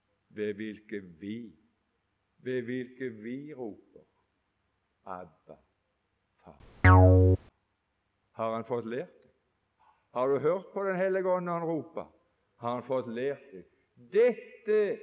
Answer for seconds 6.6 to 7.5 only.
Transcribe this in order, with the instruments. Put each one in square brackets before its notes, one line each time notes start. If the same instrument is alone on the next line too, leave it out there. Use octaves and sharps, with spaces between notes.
[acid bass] F#2